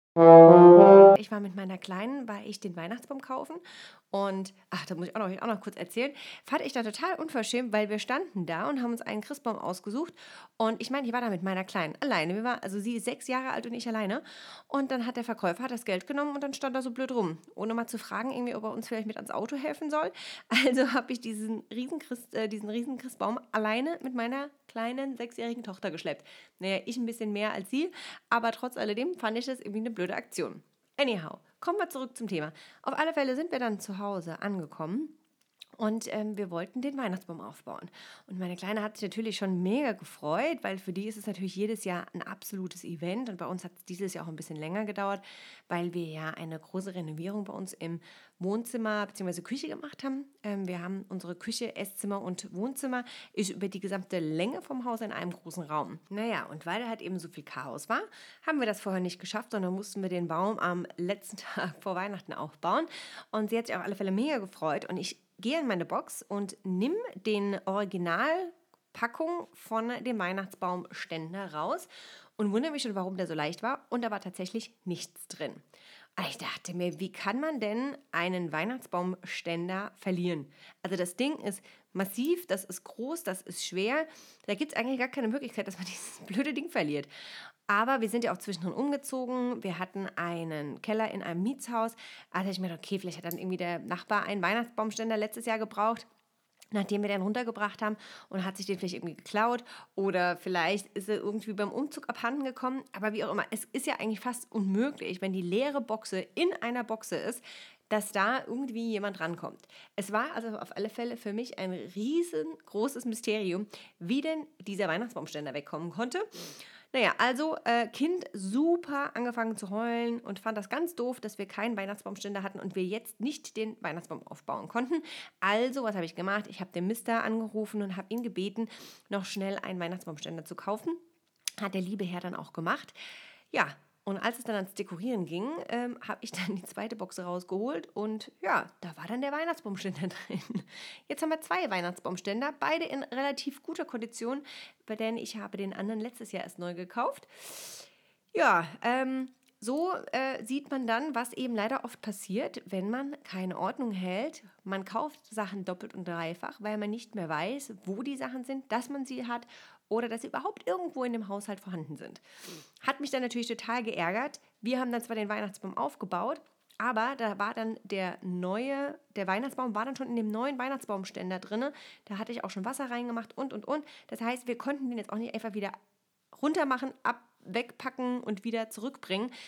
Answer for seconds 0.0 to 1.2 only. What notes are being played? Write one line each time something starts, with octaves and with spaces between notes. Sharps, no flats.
E3
F3
G3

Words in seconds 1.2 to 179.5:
Ich war mit meiner Kleinen, war ich den Weihnachtsbaum kaufen. Und, ach, da muss ich auch noch, auch noch kurz erzählen. Fand ich da total unverschämt, weil wir standen da und haben uns einen Christbaum ausgesucht. Und ich meine, ich war da mit meiner Kleinen alleine. Wir waren, also sie ist sechs Jahre alt und ich alleine. Und dann hat der Verkäufer hat das Geld genommen und dann stand er so blöd rum. Ohne mal zu fragen, irgendwie, ob er uns vielleicht mit ans Auto helfen soll. Also habe ich diesen riesen, Christ, äh, diesen riesen Christbaum alleine mit meiner kleinen sechsjährigen Tochter geschleppt. Naja, ich ein bisschen mehr als sie, aber trotz alledem fand ich das irgendwie eine blöde Aktion. Anyhow, kommen wir zurück zum Thema. Auf alle Fälle sind wir dann zu Hause angekommen und ähm, wir wollten den Weihnachtsbaum aufbauen. Und meine Kleine hat sich natürlich schon mega gefreut, weil für die ist es natürlich jedes Jahr ein absolutes Event. Und bei uns hat es dieses Jahr auch ein bisschen länger gedauert, weil wir ja eine große Renovierung bei uns im Wohnzimmer bzw. Küche gemacht haben. Ähm, wir haben unsere Küche, Esszimmer und Wohnzimmer ist über die gesamte Länge vom Haus in einem großen Raum. Naja, und weil da halt eben so viel Chaos war, haben wir das vorher nicht geschafft, sondern mussten wir den Baum am letzten Tag vor Weihnachten aufbauen. Und sie hat sich auf alle Fälle mega gefreut. Und ich gehe in meine Box und nimm den Originalpackung von dem Weihnachtsbaumständer raus und wundere mich schon, warum der so leicht war. Und da war tatsächlich nichts drin. Ich dachte mir, wie kann man denn einen Weihnachtsbaumständer verlieren? Also das Ding ist massiv, das ist groß, das ist schwer. Da gibt es eigentlich gar keine Möglichkeit, dass man dieses blöde Ding verliert. Aber wir sind ja auch zwischendrin umgezogen. Wir hatten einen Keller in einem Mietshaus. Also ich mir gedacht, okay, vielleicht hat dann irgendwie der Nachbar einen Weihnachtsbaumständer letztes Jahr gebraucht nachdem wir den runtergebracht haben und hat sich den vielleicht irgendwie geklaut oder vielleicht ist er irgendwie beim Umzug abhanden gekommen. Aber wie auch immer, es ist ja eigentlich fast unmöglich, wenn die leere Boxe in einer Boxe ist, dass da irgendwie jemand rankommt. Es war also auf alle Fälle für mich ein riesengroßes Mysterium, wie denn dieser Weihnachtsbaumständer wegkommen konnte. Naja, also äh, Kind super angefangen zu heulen und fand das ganz doof, dass wir keinen Weihnachtsbaumständer hatten und wir jetzt nicht den Weihnachtsbaum aufbauen konnten. Also, was habe ich gemacht? Ich habe den Mister angerufen und habe ihn gebeten, noch schnell einen Weihnachtsbaumständer zu kaufen. Hat der liebe Herr dann auch gemacht. Ja, und als es dann ans Dekorieren ging, ähm, habe ich dann die zweite Box rausgeholt und ja, da war dann der Weihnachtsbaumständer drin. Jetzt haben wir zwei Weihnachtsbaumständer, beide in relativ guter Kondition, bei denen ich habe den anderen letztes Jahr erst neu gekauft. Ja, ähm, so äh, sieht man dann, was eben leider oft passiert, wenn man keine Ordnung hält. Man kauft Sachen doppelt und dreifach, weil man nicht mehr weiß, wo die Sachen sind, dass man sie hat oder dass sie überhaupt irgendwo in dem Haushalt vorhanden sind. Hat mich dann natürlich total geärgert. Wir haben dann zwar den Weihnachtsbaum aufgebaut, aber da war dann der neue, der Weihnachtsbaum war dann schon in dem neuen Weihnachtsbaumständer drin. Da hatte ich auch schon Wasser reingemacht und und und. Das heißt, wir konnten den jetzt auch nicht einfach wieder runtermachen, ab, wegpacken und wieder zurückbringen.